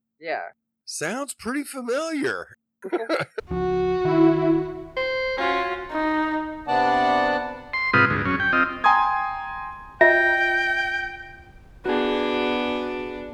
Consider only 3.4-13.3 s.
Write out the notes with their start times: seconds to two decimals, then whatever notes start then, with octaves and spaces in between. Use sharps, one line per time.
3.51 C#2 F3 F#4
4.05 D#3 E4
4.97 C5
5.38 C#4 F4 F#4
5.91 D#4
6.68 C3 B3 D4 D5 F#5 A5
7.73 C6
7.94 G#2 C3 F4 B4 D#6
8.10 D2 G#2
8.25 F#2 C#4
8.40 G5
8.53 C4 F4 D#5
8.84 G5 G#5 A#5 C6 D#6 G#6
10.01 F4 D#5 E5 G5 A#6
11.85 B3 D4 F#4 G#4